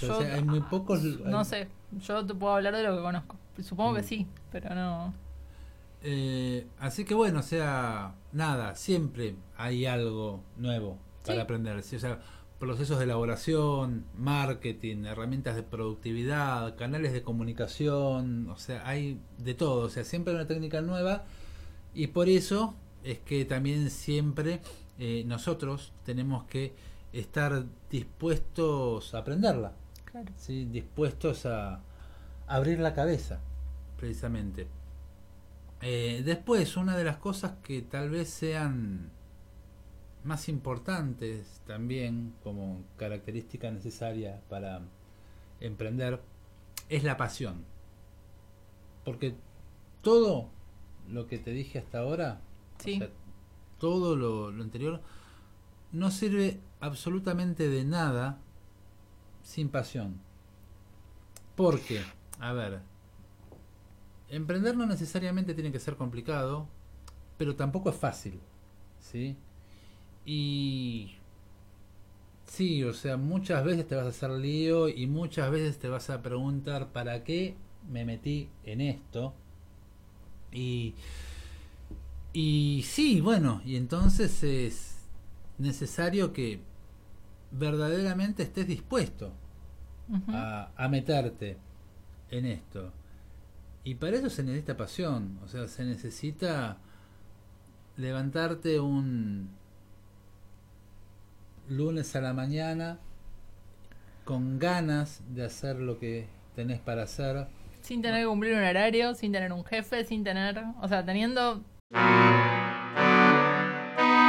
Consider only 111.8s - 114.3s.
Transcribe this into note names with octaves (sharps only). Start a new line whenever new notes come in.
A#2 F#3 B3
D3 F#3 B3 D4
B3 D#4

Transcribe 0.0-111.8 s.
o sea, hay muy pocos. No sé, yo te puedo hablar de lo que conozco. Supongo que mm. sí, pero no. Eh, así que bueno, o sea, nada, siempre hay algo nuevo para aprender. O sea, procesos de elaboración, marketing, herramientas de productividad, canales de comunicación, o sea, hay de todo. O sea, siempre hay una técnica nueva y por eso es que también siempre eh, nosotros tenemos que estar dispuestos a aprenderla, ¿sí? dispuestos a abrir la cabeza, precisamente. Eh, después, una de las cosas que tal vez sean más importantes también como característica necesaria para emprender es la pasión. Porque todo lo que te dije hasta ahora, todo lo, anterior, no sirve absolutamente de nada sin pasión. Porque, a ver, emprender no necesariamente tiene que ser complicado, pero tampoco es fácil, ¿sí? Y sí, o sea, muchas veces te vas a hacer lío y muchas veces te vas a preguntar para qué me metí en esto. Y y sí, bueno, y entonces es necesario que verdaderamente estés dispuesto a, a, meterte en esto. Y para eso se necesita pasión, o sea, se necesita levantarte un lunes a la mañana con ganas de hacer lo que tenés para hacer. Sin tener que cumplir un horario, sin tener un jefe, sin tener, o sea, teniendo